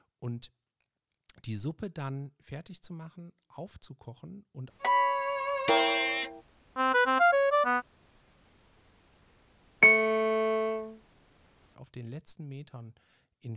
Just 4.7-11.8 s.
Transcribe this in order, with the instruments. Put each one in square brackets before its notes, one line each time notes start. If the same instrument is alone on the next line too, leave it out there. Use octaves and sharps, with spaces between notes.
[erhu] C#5 [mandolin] B5
[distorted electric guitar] C4 [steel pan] E4 A#4 G5
[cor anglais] C4
B4
C4
F5
C#5
D5
B3
[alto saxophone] A3 [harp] C#7